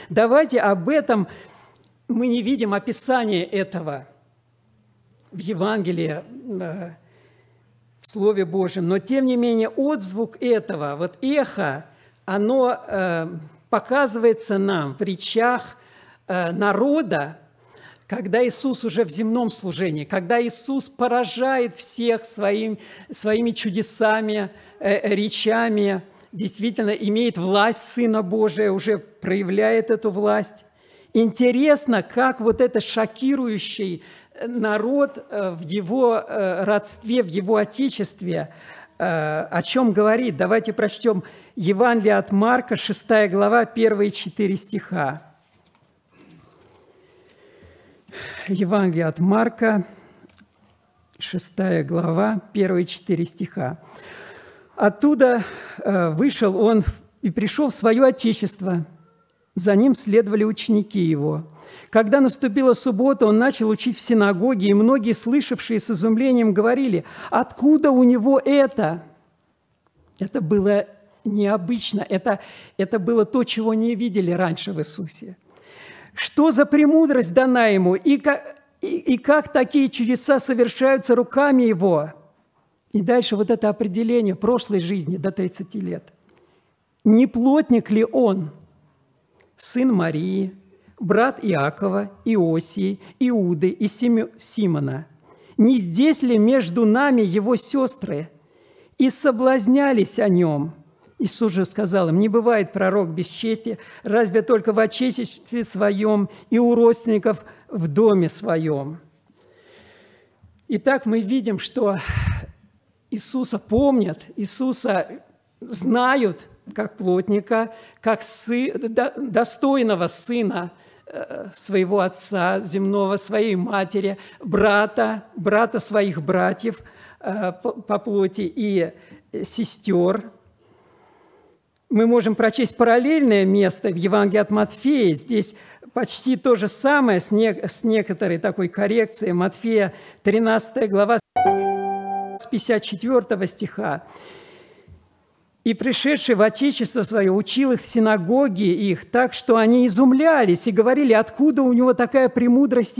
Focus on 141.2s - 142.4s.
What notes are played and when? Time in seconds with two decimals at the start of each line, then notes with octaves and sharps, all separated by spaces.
141.36 F#5
141.45 G3 G5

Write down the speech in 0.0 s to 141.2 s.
Давайте об этом мы не видим описания этого в Евангелии, э, в Слове Божьем, но тем не менее отзвук этого, вот эхо, оно э, показывается нам в речах э, народа, когда Иисус уже в земном служении, когда Иисус поражает всех своим, своими чудесами, речами, действительно имеет власть Сына Божия, уже проявляет эту власть. Интересно, как вот это шокирующий народ э, в его э, родстве, в его отечестве, э, о чем говорит. Давайте прочтем Евангелие от Марка, 6 глава, первые четыре стиха. Евангелие от Марка, 6 глава, первые четыре стиха. Оттуда вышел он и пришел в свое отечество. За ним следовали ученики его– когда наступила суббота, он начал учить в синагоге, и многие, слышавшие с изумлением, говорили, откуда у него это? Это было необычно, это, это было то, чего не видели раньше в Иисусе. Что за премудрость дана ему, и как, и, и как такие чудеса совершаются руками его? И дальше вот это определение прошлой жизни до 30 лет. Не плотник ли он, сын Марии, брат Иакова, Иосии, Иуды и Симона? Не здесь ли между нами его сестры? И соблазнялись о нем. Иисус же сказал им, не бывает пророк без чести, разве только в отечестве своем и у родственников в доме своем. Итак, мы видим, что Иисуса помнят, Иисуса знают как плотника, как сы, достойного сына– Э, своего отца земного, своей матери, брата, брата своих братьев э, по плоти и сестер. Мы можем прочесть параллельное место в Евангелии от Матфея. Здесь почти то же самое с, не, с некоторой такой коррекцией. Матфея 13 глава